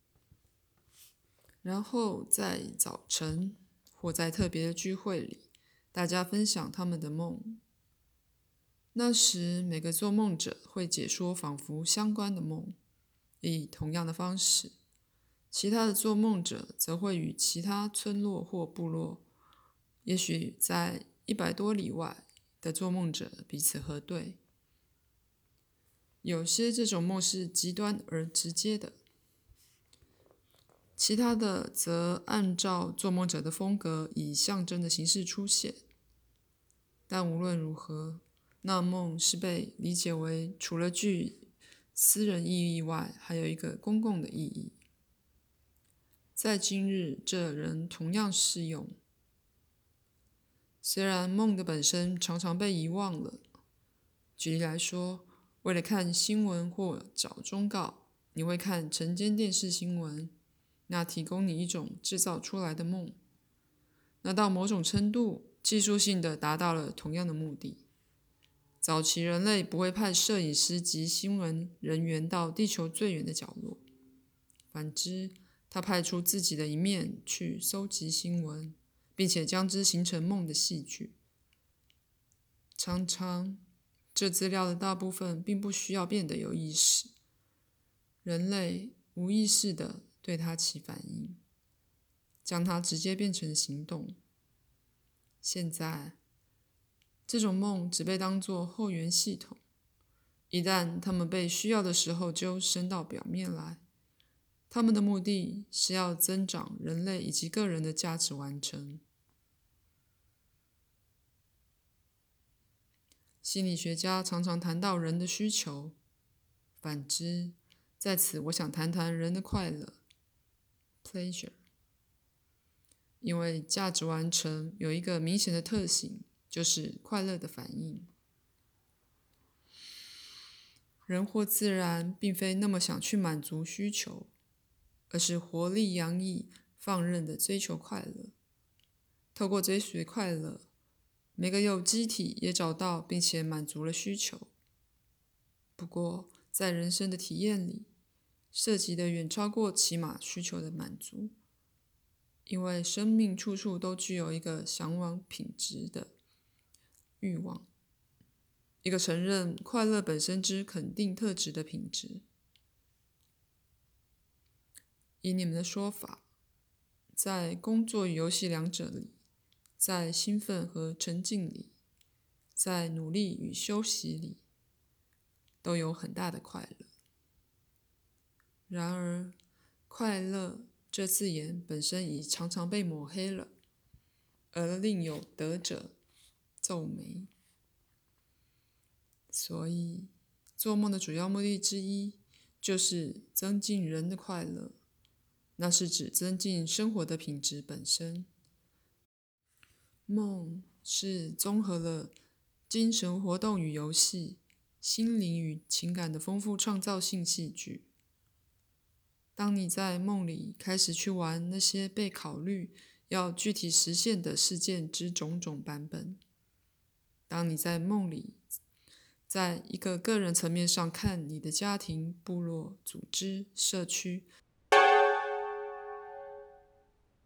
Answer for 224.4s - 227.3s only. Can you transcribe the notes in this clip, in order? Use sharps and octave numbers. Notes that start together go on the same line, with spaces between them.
G#4 C#5 F#5 G5 A5